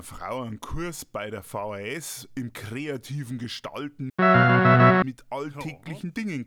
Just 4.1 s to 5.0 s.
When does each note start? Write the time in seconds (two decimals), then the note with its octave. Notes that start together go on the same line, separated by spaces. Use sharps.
4.19 F#3 E5
4.34 B2 F5
4.49 F#3
4.65 B2 E5
4.80 F#3 E5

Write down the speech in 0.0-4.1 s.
Frau einen Kurs bei der VHS im kreativen Gestalten